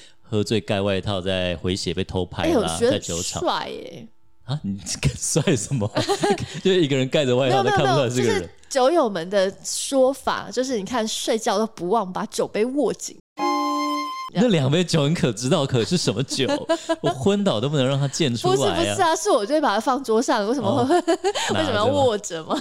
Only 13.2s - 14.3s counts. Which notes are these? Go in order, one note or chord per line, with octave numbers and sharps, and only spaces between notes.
D4 F4 G#5 C6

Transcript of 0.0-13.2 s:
喝醉盖外套在回血被偷拍了，在酒场帅耶。啊，你帅什么？就一个人盖着外套都看不出来是个人。酒友们的说法就是，你看睡觉都不忘把酒杯握紧。